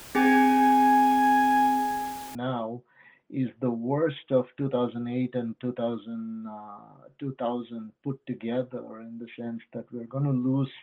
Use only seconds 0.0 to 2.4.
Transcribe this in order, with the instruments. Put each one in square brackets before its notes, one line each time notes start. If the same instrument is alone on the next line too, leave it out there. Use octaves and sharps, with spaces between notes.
[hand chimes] C4 G#4 G5 [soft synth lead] G#5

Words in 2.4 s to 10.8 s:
now is the worst of 2008 and 2000, uh, 2000 put together in the sense that we're going to lose